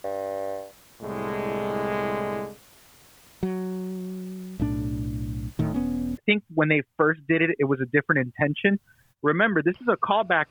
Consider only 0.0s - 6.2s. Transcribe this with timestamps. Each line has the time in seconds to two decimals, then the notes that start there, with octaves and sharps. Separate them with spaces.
0.04 G2
1.02 C2 A2 D3 G#3
3.43 F#3
4.59 B1 A2 D4
5.59 D1 A2 D#3
5.74 E1 B3 C#4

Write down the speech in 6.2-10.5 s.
think when they first did it, it was a different intention. Remember, this is a callback.